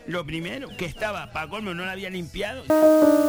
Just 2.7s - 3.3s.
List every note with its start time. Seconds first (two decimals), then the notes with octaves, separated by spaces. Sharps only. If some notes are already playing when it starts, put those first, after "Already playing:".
Already playing: D#4
2.82 D#4
3.02 D4